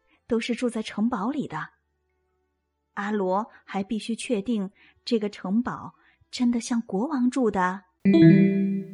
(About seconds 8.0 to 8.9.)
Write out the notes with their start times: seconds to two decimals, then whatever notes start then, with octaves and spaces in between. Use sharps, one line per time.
8.05 G3
8.14 E4
8.22 E3
8.30 G3